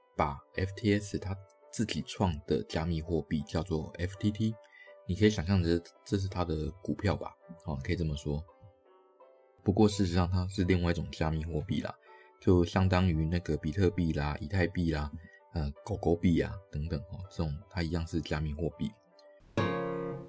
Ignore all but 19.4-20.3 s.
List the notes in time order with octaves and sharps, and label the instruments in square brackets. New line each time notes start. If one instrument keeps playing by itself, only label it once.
[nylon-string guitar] C#3 F3 A#4 C#5